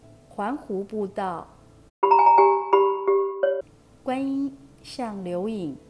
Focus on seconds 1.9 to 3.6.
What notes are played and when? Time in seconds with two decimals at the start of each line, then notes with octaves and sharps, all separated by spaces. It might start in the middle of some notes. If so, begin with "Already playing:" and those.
2.03 G4 B5
2.11 A#5
2.19 G#5
2.26 A#5
2.38 G4 G#5
2.73 G4 B5
3.08 G4
3.43 C#5